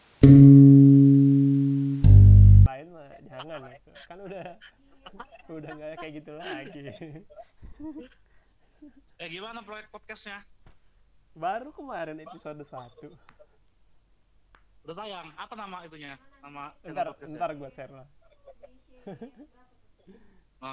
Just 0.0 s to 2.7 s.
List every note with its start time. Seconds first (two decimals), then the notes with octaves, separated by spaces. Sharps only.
0.23 C#3
2.04 G1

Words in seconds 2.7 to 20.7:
lain mah jangan ya kan udah udah nggak kayak gitu lagi Eh gimana proyek podcastnya? baru kemarin episode 1 Udah tayang. Apa nama itunya? Nama ntar ntar gue share lah Nggak